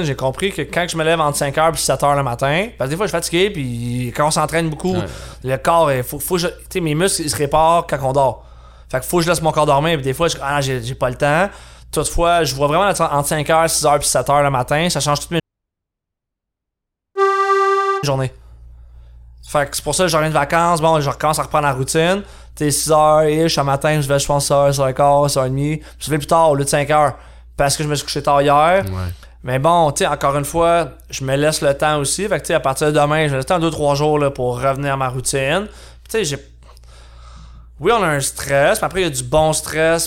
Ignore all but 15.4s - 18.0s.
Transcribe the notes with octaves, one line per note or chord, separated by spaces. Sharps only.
G4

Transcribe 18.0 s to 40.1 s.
journées. Fait que c'est pour ça que je reviens de vacances, bon, je recommence à reprendre la routine. Tu sais, 6h-ish, le matin, je vais, je pense, 6h, 6h15, 6h30. Je vais plus tard au lieu de 5h, parce que je me suis couché tard hier. Ouais. Mais bon, tu sais, encore une fois, je me laisse le temps aussi. Fait que, tu sais, à partir de demain, je me laisse le temps 2-3 jours là, pour revenir à ma routine. Tu sais, j'ai. Oui, on a un stress, mais après, il y a du bon stress.